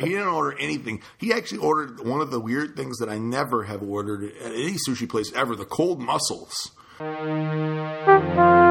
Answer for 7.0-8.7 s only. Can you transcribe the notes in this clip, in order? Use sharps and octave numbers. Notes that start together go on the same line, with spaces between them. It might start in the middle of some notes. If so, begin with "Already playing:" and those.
Already playing: D#3
F2 F3 G4
F4